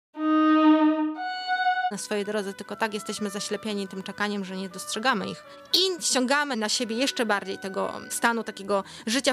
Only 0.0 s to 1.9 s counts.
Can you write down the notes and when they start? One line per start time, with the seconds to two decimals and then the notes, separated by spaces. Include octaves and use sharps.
0.18 D#4
1.19 F#5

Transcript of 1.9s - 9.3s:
na swojej drodze, tylko tak jesteśmy zaślepieni tym czekaniem, że nie dostrzegamy ich. I ściągamy na siebie jeszcze bardziej tego stanu takiego życia